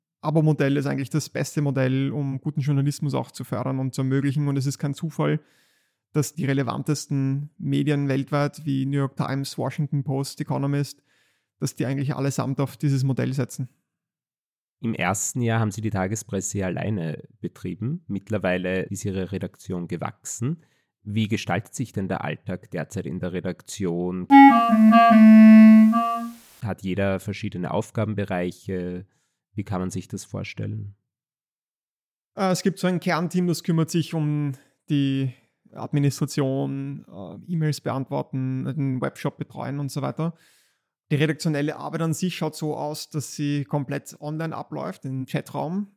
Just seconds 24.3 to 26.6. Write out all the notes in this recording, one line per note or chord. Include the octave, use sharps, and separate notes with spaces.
C#4
A#3
A3
A#3
A3
A#3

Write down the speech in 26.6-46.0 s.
Hat jeder verschiedene Aufgabenbereiche? Wie kann man sich das vorstellen? Äh, es gibt so ein Kernteam, das kümmert sich um die Administration, äh, E-Mails beantworten, den Webshop betreuen und so weiter. Die redaktionelle Arbeit an sich schaut so aus, dass sie komplett online abläuft, im Chatraum.